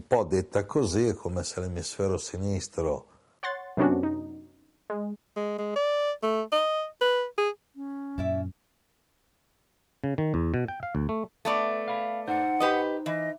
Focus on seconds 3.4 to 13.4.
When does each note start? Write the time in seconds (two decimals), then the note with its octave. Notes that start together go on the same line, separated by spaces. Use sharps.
3.43 C#5 F#5 C6 A6
3.77 F#2 C3 B3 C#4 D4 F#4
4.03 D#4
4.90 G#3
5.36 G#3
5.58 G#3
5.76 D5
6.23 A3
6.53 D#5
7.01 B4
7.38 G#4
7.76 C#4
8.18 F#2 A#2 E4 D5 E5
10.04 C#3
10.18 D#3
10.34 E2
10.54 B2
10.68 G5
10.83 F5
10.95 D2
11.09 A3
11.45 A3 B3 D5
11.88 F5 B5
12.28 D#4 C5 F#5
12.60 G4 B4 D#5
13.06 E3 D#5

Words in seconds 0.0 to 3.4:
po' detta così è come se l'emisfero sinistro